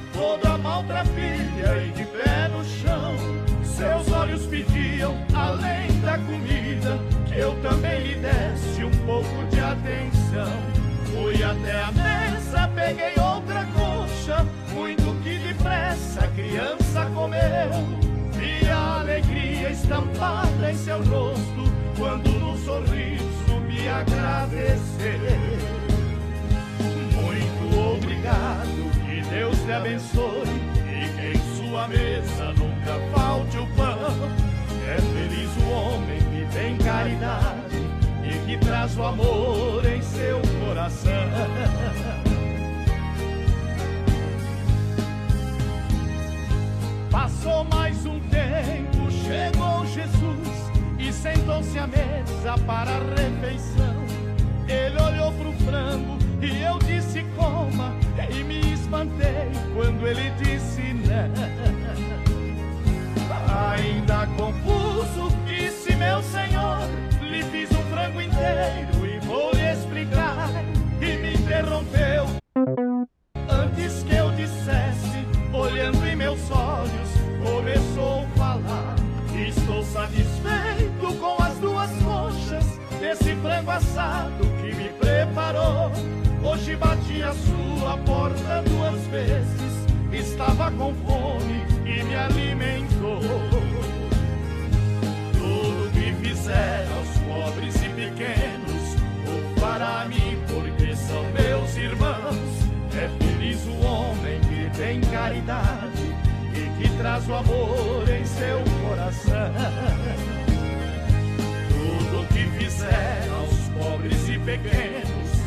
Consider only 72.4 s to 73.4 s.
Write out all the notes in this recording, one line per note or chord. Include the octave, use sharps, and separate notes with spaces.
C4
C3
B3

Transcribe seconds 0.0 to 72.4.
toda maltrapilha e de pé no chão. Seus olhos pediam, além da comida, que eu também lhe desse um pouco de atenção. Fui até a mesa, peguei outra coxa, muito que depressa a criança comeu. Vi a alegria estampada em seu rosto, quando no sorriso me agradeceu. Obrigado, que Deus te abençoe, e que em sua mesa nunca falte o pão. É feliz o homem que tem caridade e que traz o amor em seu coração. Passou mais um tempo, chegou Jesus e sentou-se à mesa para a refeição. Ele olhou pro frango e eu disse coma e me espantei quando ele disse não. Ainda confuso, disse meu senhor, lhe fiz um frango inteiro e vou lhe explicar. E me interrompeu